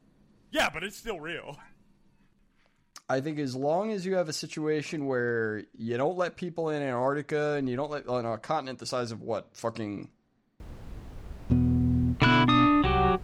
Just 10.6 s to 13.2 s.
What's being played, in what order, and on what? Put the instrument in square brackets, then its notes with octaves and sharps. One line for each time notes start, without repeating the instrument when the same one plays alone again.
[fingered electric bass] E2 B2 B3
[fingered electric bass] B2 B3 [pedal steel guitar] D3 E4 F#6
[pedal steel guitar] D4 D#6
[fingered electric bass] C2 [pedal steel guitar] F#3 F#4 G4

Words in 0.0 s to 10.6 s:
"Yeah, but it's still real." I think as long as you have a situation where you don't let people in Antarctica and you don't let on a continent the size of what fucking